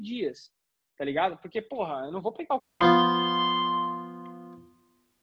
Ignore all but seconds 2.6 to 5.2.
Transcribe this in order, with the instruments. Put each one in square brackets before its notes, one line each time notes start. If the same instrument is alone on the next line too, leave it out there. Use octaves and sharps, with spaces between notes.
[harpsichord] F3 B3 F4 [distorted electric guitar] C6